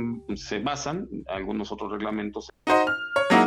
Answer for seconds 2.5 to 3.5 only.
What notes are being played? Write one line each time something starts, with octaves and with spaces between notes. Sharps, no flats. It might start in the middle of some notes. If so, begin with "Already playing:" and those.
D#4 F#4 C5 D#5
F6
C#5
F#3 G#3 A#3 D#4 E4 F#4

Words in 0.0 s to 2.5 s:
se basan algunos otros reglamentos